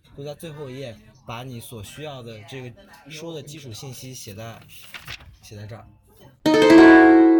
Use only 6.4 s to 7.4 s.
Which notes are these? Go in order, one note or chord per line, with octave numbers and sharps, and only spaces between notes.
D#4
A4
C5
E4
F#4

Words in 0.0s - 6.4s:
就在最后一页把你所需要的这个说的基础信息写在写在这儿。